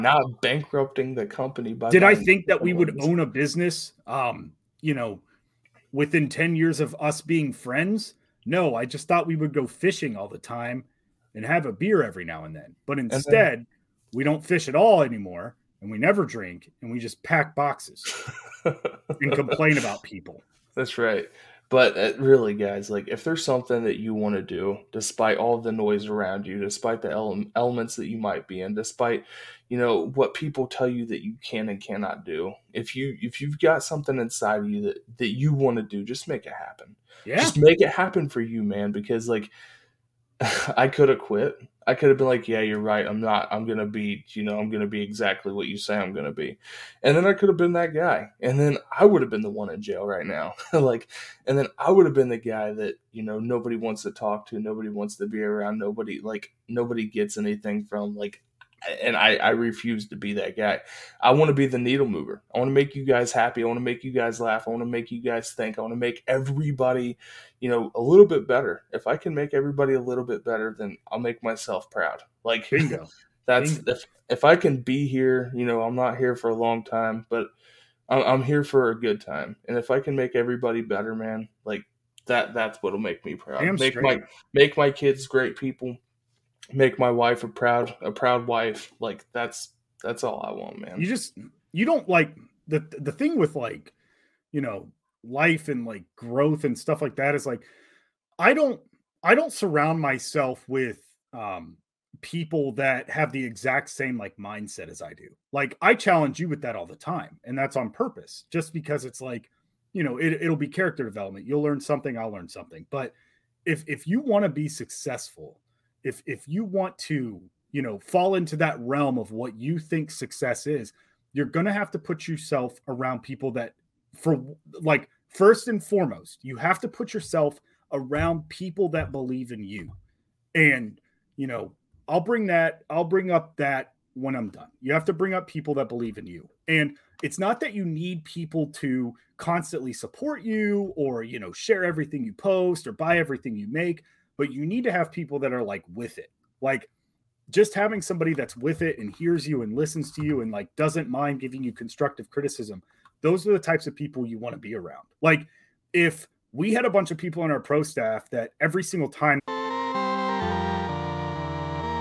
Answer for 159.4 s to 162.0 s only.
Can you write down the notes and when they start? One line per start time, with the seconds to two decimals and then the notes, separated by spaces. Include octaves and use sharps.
159.48 C4 A4
159.70 A#4
159.95 G3 C5
160.18 C5
160.29 A#4
160.40 F2 A4
160.51 A#4
160.89 D3
161.36 E2
161.83 A#3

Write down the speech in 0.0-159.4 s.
not bankrupting the company by did I think that we would own a business? Um, you know, within 10 years of us being friends? No, I just thought we would go fishing all the time and have a beer every now and then. But then- instead, we don't fish at all anymore and we never drink and we just pack boxes and complain about people. That's right. But uh, really, guys, like if there's something that you want to do, despite all the noise around you, despite the ele- elements that you might be in, despite you know what people tell you that you can and cannot do, if you if you've got something inside of you that that you want to do, just make it happen. Yeah. Just make it happen for you, man. Because like I could have quit. I could have been like, yeah, you're right. I'm not. I'm gonna be. You know, I'm gonna be exactly what you say I'm gonna be. And then I could have been that guy. And then I would have been the one in jail right now. like, and then I would have been the guy that, you know, nobody wants to talk to, nobody wants to be around, nobody, like, nobody gets anything from. Like, and I, I refuse to be that guy. I want to be the needle mover. I want to make you guys happy. I want to make you guys laugh. I want to make you guys think. I want to make everybody, you know, a little bit better. If I can make everybody a little bit better, then I'll make myself proud. Like, Bingo. that's Bingo. if if I can be here, you know, I'm not here for a long time, but I'm, I'm here for a good time. And if I can make everybody better, man, like that that's what'll make me proud. Damn make straight. my make my kids great people. Make my wife a proud a proud wife. Like that's that's all I want, man. you just you don't like the the thing with like you know life and like growth and stuff like that is like i don't i don't surround myself with um people that have the exact same like mindset as i do like i challenge you with that all the time and that's on purpose just because it's like you know it, it'll be character development you'll learn something i'll learn something but if if you want to be successful if if you want to you know fall into that realm of what you think success is you're going to have to put yourself around people that for like first and foremost you have to put yourself around people that believe in you. And you know i'll bring that i'll bring up that when i'm done. You have to bring up people that believe in you. And it's not that you need people to constantly support you or you know share everything you post or buy everything you make but you need to have people that are like with it. Like just having somebody that's with it and hears you and listens to you and like doesn't mind giving you constructive criticism those are the types of people you want to be around. Like if we had a bunch of people on our pro staff that every single time